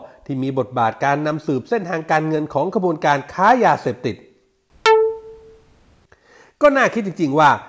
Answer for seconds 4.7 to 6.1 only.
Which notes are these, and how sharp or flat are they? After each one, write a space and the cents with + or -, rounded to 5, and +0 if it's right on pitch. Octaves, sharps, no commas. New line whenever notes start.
A4 +15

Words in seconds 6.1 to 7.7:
ก็น่าคิดจริง ๆ ว่า